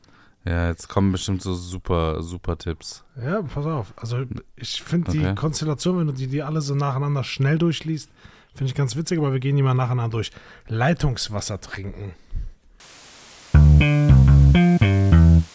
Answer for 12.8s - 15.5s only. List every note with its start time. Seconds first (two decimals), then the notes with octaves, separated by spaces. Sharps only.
13.54 D2
13.80 D3
14.09 C2
14.27 C#2
14.55 F3
14.81 G2
15.12 E2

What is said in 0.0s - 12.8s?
Ja, jetzt kommen bestimmt so super, super Tipps. Ja, pass auf. Also ich finde Okay. die Konstellation, wenn du die, die alle so nacheinander schnell durchliest, finde ich ganz witzig, aber wir gehen die mal nacheinander durch. Leitungswasser trinken.